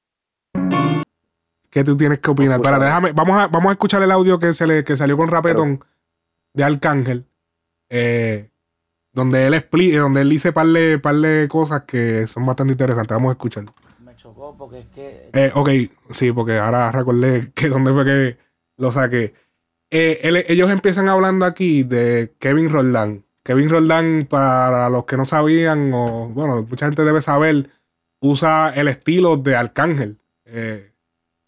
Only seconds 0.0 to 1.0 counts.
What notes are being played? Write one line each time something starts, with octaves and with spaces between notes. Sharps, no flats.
F#3 C#4
C3 D#3 D4 F4 C#6